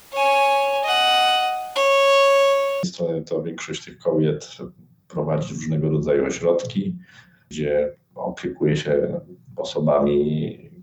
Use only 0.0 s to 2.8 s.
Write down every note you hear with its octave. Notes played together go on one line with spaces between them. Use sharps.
C#5 G#5
D#5 F#5
C#5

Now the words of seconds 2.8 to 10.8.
strony to większość tych kobiet prowadzi różnego rodzaju ośrodki, gdzie opiekuje się osobami